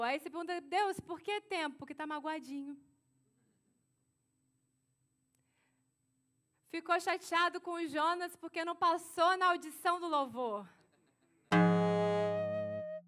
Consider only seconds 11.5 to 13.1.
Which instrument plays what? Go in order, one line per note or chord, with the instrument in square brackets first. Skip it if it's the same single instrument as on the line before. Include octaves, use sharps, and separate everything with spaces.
[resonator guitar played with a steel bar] G#2 [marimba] F3 [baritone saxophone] G#3 [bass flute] D#5